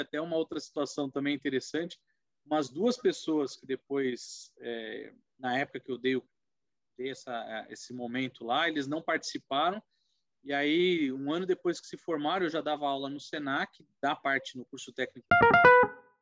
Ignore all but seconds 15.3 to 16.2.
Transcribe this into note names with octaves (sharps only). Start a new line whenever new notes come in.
F5
A#4
F5
B4